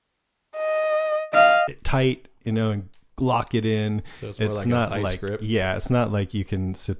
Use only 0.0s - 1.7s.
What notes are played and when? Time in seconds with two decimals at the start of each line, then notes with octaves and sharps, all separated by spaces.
0.56 D#5
1.33 D#5 F5